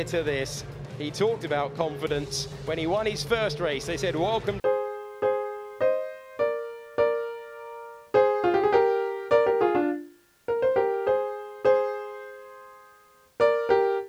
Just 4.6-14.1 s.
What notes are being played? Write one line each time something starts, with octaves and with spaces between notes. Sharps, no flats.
G#4 C5
G#4 C5
C5 D#5
A#4 D5
A#4 D5
G#4 C5
F4
G4
G#4
G4 A#4
A#4 D5
G4 A#4
F4 G#4
D4 F4
A#4
C5
G4 A#4
G#4 C5
G#4 C5
A#4 D5
G4 A#4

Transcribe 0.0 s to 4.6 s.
to this. He talked about confidence. When he won his first race, they said, Welcome